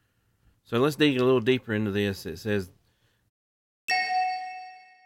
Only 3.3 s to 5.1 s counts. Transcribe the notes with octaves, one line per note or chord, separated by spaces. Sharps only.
F#5 A#6 E7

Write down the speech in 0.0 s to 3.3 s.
So let's dig a little deeper into this. It says,